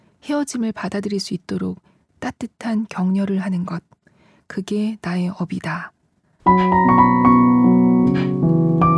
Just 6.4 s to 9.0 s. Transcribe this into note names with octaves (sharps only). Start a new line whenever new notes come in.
F#3 B5
A#5
B2 C#6
B5
B2 C#6
F#3
C#3
E3
E3 D6